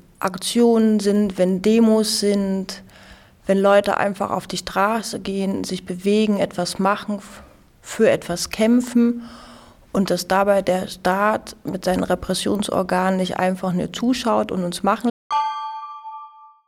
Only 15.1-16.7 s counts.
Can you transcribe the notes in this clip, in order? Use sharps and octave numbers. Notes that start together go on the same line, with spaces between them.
A5 D6